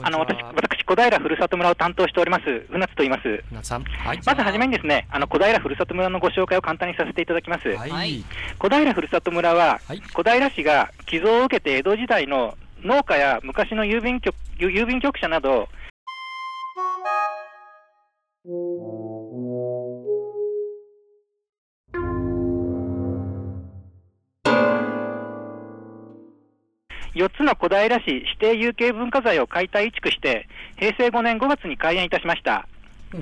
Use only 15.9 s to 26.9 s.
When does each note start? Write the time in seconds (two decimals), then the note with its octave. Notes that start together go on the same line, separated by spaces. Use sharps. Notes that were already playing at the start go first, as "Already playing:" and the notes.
16.07 C6
16.77 F#4
17.05 D#5 G#5
18.47 F3
18.78 A2
19.31 B2
20.06 G#4
21.94 G#1 F2 F4
22.56 G2 C3
24.45 A2 A#3 B3 D4 G#4 C5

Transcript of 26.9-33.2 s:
4つの小平市指定有形文化財を解体移築して、平成5年5月に開園いたしました。